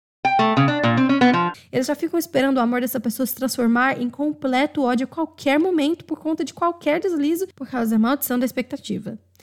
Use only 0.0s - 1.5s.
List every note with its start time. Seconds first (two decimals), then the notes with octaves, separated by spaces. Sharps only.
0.25 G5
0.39 A3
0.57 C#3
0.68 D4
0.83 A#2
0.97 C4
1.09 C#4
1.21 B3
1.33 F3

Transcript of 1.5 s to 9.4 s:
Eles já ficam esperando o amor dessa pessoa se transformar em completo ódio a qualquer momento por conta de qualquer deslize por causa da maldição da expectativa.